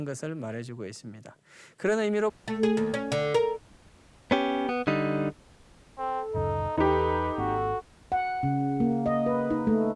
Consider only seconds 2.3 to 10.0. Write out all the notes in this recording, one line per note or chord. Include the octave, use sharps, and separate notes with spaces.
A3
G#4
D#2
C#4
D3
A#4
B3 C#4 G4
B3
D3 G3 D#4
C4 A4
D1 F#2 C#3 D#4
E2 E3 D#4 G4 B4
G#1 A#3 C4 F#4
F#5
C#3
A#3
D#5
B4
D#4
A3